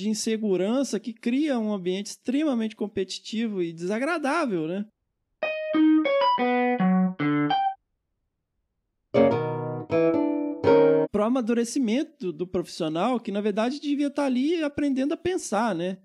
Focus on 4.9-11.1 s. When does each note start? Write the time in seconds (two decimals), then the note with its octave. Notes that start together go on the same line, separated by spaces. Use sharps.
5.43 D#5
5.74 D#4
6.05 C#5
6.21 B5
6.39 B3
6.80 F#3
7.20 D3
7.50 G5
9.14 F#2 C#3 A#3 C#5 D5
9.31 B2 D#3 A#4
9.90 E3 D#4
10.14 D4
10.64 D#3 C4 C#4 A#4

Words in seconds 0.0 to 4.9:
de insegurança que cria um ambiente extremamente competitivo e desagradável, né?